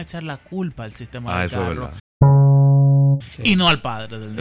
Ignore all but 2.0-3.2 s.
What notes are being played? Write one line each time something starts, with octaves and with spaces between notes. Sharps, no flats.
C#3